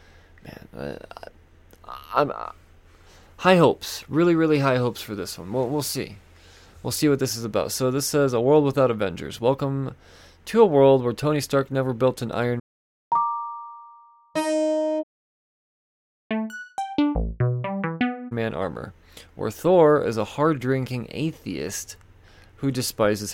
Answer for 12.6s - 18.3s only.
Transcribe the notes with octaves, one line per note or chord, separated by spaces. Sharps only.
A#5 D6
D#4
A3
F#6
G5
D4
A1
B2
G3
E3
B3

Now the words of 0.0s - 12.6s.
man. Uh, I'm. Uh, high hopes. Really, really high hopes for this one. We'll, we'll see. We'll see what this is about. So this says A World Without Avengers. Welcome to a world where Tony Stark never built an Iron